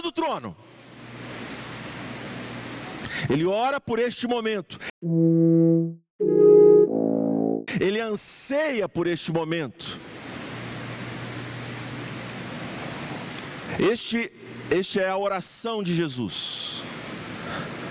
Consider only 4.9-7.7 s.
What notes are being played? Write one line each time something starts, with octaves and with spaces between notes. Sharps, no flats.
E3
D#3 F#3 F4 G#4
A1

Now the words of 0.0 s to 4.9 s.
do trono. Ele ora por este momento,